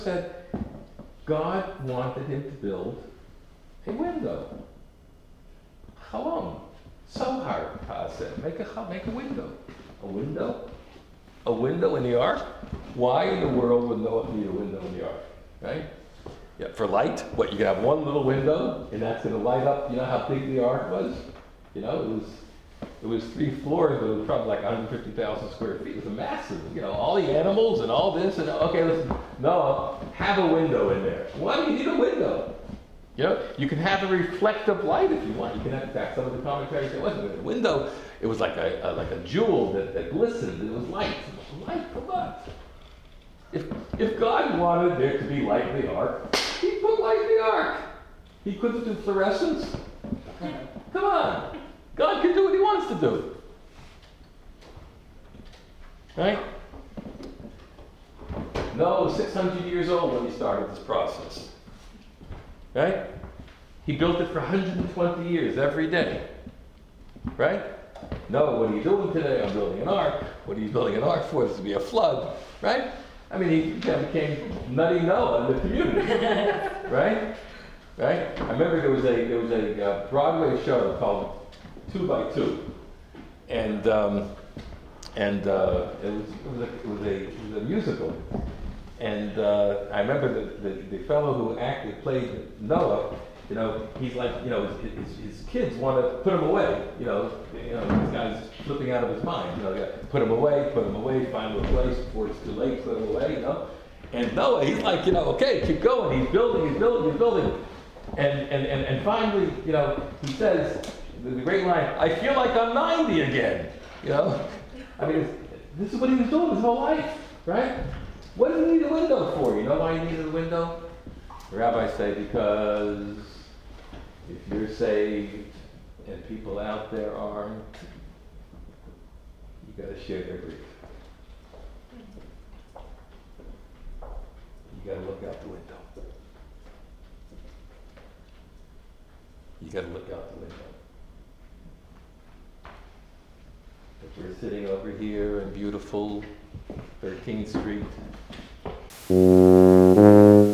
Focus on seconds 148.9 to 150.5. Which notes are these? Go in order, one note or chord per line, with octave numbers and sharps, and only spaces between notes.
F#2
G#2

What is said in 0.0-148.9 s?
said God wanted him to build a window. Halom. So hard, Pa said. Make a, make a window. A window? A window in the ark? Why in the world would Noah need a window in the ark? Right? Yeah, for light? What, you can have one little window and that's going to light up, you know how big the ark was? You know, it was it was three floors, but it was probably like 150,000 square feet. It was a massive, you know, all the animals and all this. And okay, listen, no, have a window in there. Why do you need a window? You know, you can have a reflective light if you want. You can have, in fact, some of the commentaries it wasn't a window. It was like a, a like a jewel that, that glistened. It was light. Light, come on. If, if God wanted there to be light in the ark, He put light in the ark. He couldn't do fluorescence. Come on. God can do what He wants to do. Right? Noah was 600 years old when he started this process. Right? He built it for 120 years every day. Right? No, what are you doing today? I'm building an ark. What are you building an ark for? This to be a flood. Right? I mean, he became nutty Noah in the community. right? Right? I remember there was a there was a uh, Broadway show called Two by Two, and um, and uh, it was it was, a, it, was a, it was a musical, and uh, I remember the, the, the fellow who acted played Noah. You know, he's like, you know, his, his, his kids want to put him away. You know, you know, this guy's flipping out of his mind. You know, put him away, put him away, find a place before it's too late, put him away. You know, and Noah, he's like, you know, okay, keep going. He's building, he's building, he's building. And, and, and, and finally, you know, he says, the, great line, I feel like I'm 90 again. You know? I mean, this is what he was doing his whole life, right? What did he need a window for? You know why he needed a window? The rabbis say because if you're saved and people out there aren't, you got to share their grief. You got to look out the window. You got to look out the window. If we're sitting over here in beautiful 13th Street,